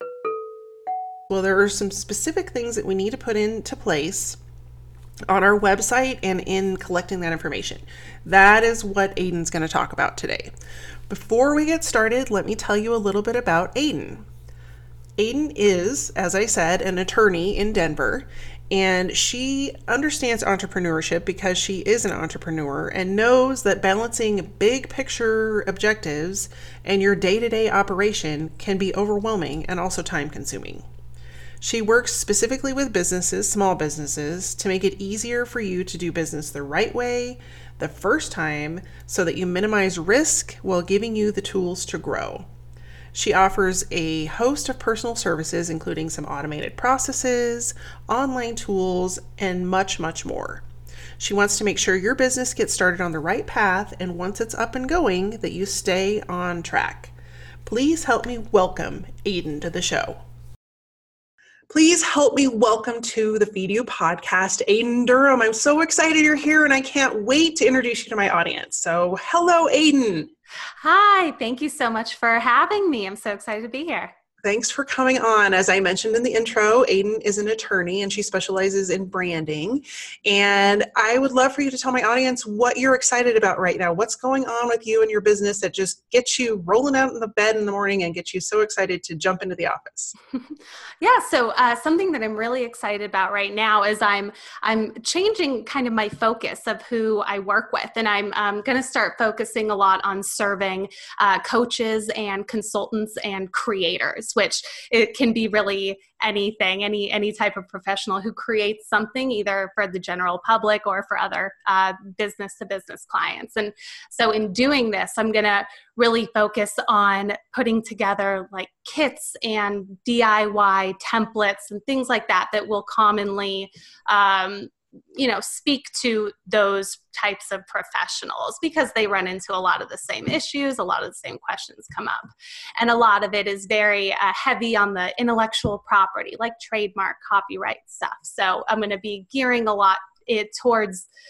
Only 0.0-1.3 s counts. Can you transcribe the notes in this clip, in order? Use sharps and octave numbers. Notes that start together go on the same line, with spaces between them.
B4
A4
F#5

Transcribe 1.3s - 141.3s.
Well, there are some specific things that we need to put into place on our website and in collecting that information. That is what Aiden's going to talk about today. Before we get started, let me tell you a little bit about Aiden. Aiden is, as I said, an attorney in Denver, and she understands entrepreneurship because she is an entrepreneur and knows that balancing big picture objectives and your day to day operation can be overwhelming and also time consuming. She works specifically with businesses, small businesses, to make it easier for you to do business the right way the first time so that you minimize risk while giving you the tools to grow. She offers a host of personal services, including some automated processes, online tools, and much, much more. She wants to make sure your business gets started on the right path and once it's up and going, that you stay on track. Please help me welcome Aiden to the show. Please help me welcome to the Feed You podcast, Aiden Durham. I'm so excited you're here and I can't wait to introduce you to my audience. So, hello, Aiden. Hi, thank you so much for having me. I'm so excited to be here. Thanks for coming on. As I mentioned in the intro, Aiden is an attorney and she specializes in branding. And I would love for you to tell my audience what you're excited about right now. What's going on with you and your business that just gets you rolling out in the bed in the morning and gets you so excited to jump into the office? yeah, so uh, something that I'm really excited about right now is I'm I'm changing kind of my focus of who I work with, and I'm um, going to start focusing a lot on serving uh, coaches and consultants and creators which it can be really anything, any any type of professional who creates something either for the general public or for other business to business clients. And so in doing this, I'm going to really focus on putting together like kits and DIY templates and things like that that will commonly um, you know speak to those types of professionals because they run into a lot of the same issues a lot of the same questions come up and a lot of it is very uh, heavy on the intellectual property like trademark copyright stuff so i'm going to be gearing a lot it towards